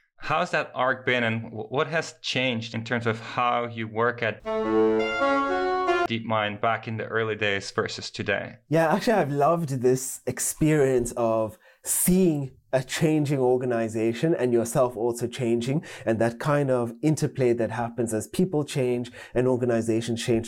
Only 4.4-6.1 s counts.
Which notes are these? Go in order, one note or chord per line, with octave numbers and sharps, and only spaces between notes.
A3
A2
F5
C#4
F#4
F4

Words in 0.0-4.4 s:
How's that arc been, and what has changed in terms of how you work at